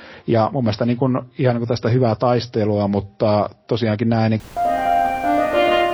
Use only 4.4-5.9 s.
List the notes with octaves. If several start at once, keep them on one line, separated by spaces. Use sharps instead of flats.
F5
C4 D#5
G5
F5
G5
D4 F5
D#5
F4 D5
D#5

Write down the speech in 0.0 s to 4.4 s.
ja mun mielestä niin kuin, ihan niin kuin tästä hyvää taistelua, mutta tosiaankin näin niin